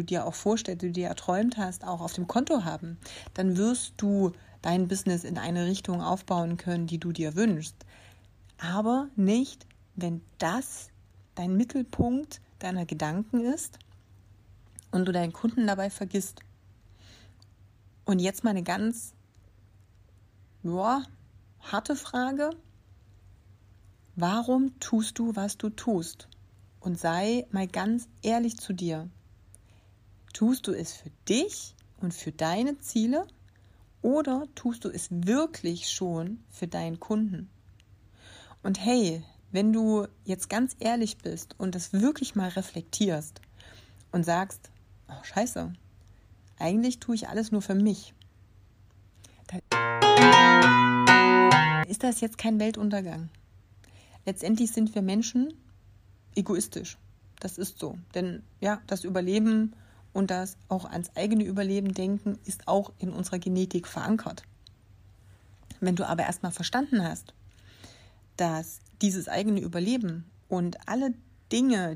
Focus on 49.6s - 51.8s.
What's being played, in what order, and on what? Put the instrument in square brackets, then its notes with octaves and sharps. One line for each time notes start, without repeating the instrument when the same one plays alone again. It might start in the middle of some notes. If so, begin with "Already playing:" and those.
[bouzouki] A#2
G#4
F3 B3
A#4
B2 B4
F#3 B3
D#3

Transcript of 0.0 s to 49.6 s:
dir auch vorstellst, die du dir erträumt hast, auch auf dem Konto haben. Dann wirst du dein Business in eine Richtung aufbauen können, die du dir wünschst. Aber nicht, wenn das dein Mittelpunkt deiner Gedanken ist und du deinen Kunden dabei vergisst. Und jetzt mal eine ganz, ja, harte Frage. Warum tust du, was du tust? Und sei mal ganz ehrlich zu dir. Tust du es für dich und für deine Ziele oder tust du es wirklich schon für deinen Kunden? Und hey, wenn du jetzt ganz ehrlich bist und das wirklich mal reflektierst und sagst, oh scheiße, eigentlich tue ich alles nur für mich, dann